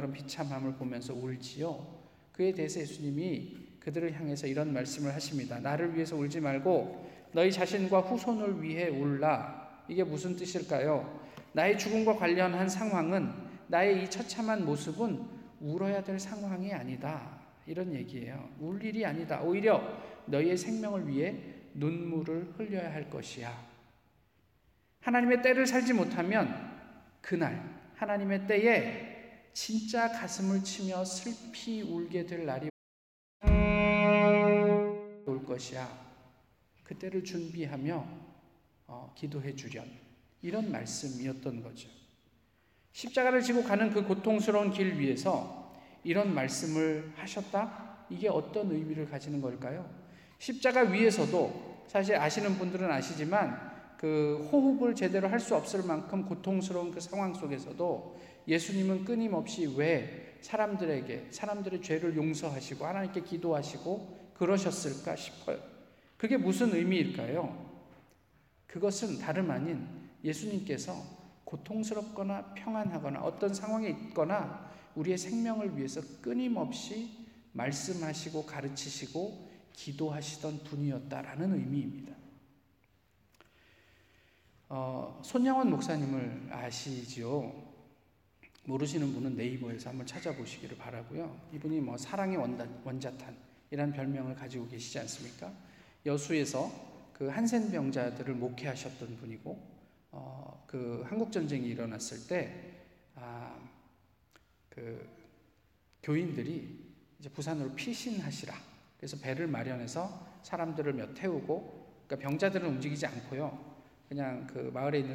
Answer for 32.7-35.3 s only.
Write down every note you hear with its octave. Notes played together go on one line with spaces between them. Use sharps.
F3 G#3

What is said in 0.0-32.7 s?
그런 비참함을 보면서 울지요. 그에 대해서 예수님이 그들을 향해서 이런 말씀을 하십니다. 나를 위해서 울지 말고 너희 자신과 후손을 위해 울라. 이게 무슨 뜻일까요? 나의 죽음과 관련한 상황은 나의 이 처참한 모습은 울어야 될 상황이 아니다. 이런 얘기예요. 울 일이 아니다. 오히려 너희의 생명을 위해 눈물을 흘려야 할 것이야. 하나님의 때를 살지 못하면 그날 하나님의 때에 진짜 가슴을 치며 슬피 울게 될 날이